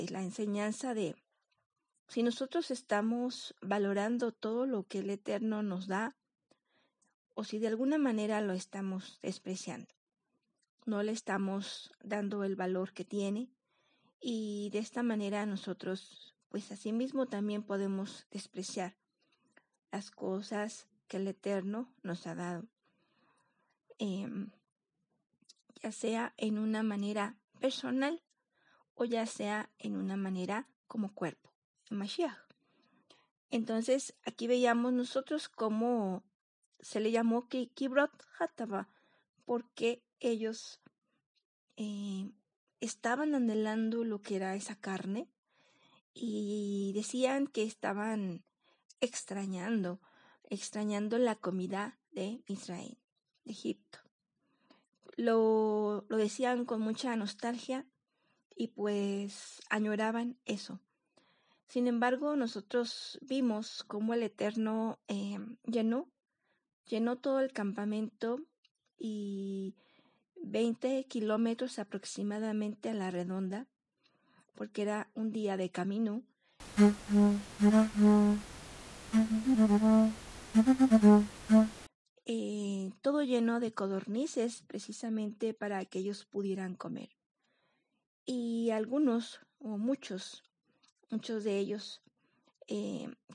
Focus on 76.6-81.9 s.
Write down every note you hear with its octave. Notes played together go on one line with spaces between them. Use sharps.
G#3
G#3
G#3
A3
G#3
A3
A3
C4
A3
G#3
A3
A3
C4
C4
A3
G#3
A3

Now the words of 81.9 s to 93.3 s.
eh, todo lleno de codornices precisamente para que ellos pudieran comer. Y algunos, o muchos, muchos de ellos eh,